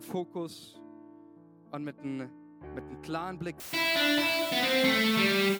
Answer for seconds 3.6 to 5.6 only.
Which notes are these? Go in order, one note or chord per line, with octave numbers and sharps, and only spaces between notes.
E4
D4
E4
B3
C4
A3
G3